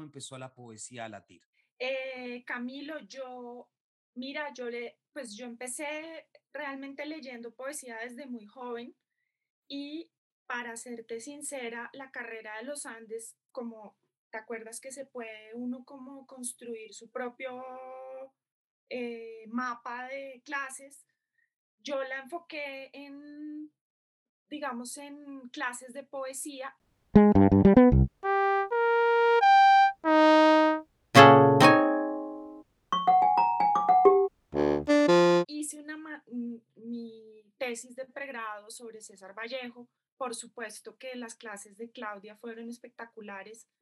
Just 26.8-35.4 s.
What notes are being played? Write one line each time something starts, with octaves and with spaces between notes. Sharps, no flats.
G#3
G2
G2
G3
B3
C2
G4
A#4
G5
D#4
A#2 C#3 C#4 G#4 A4 F#5
C4 D#4 C#5 G#5
C#6
F#5
G#5
A#5
G#5
D6
F#5
G4
D2
D4
F3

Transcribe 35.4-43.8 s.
Hice una, mi tesis de pregrado sobre César Vallejo. Por supuesto que las clases de Claudia fueron espectaculares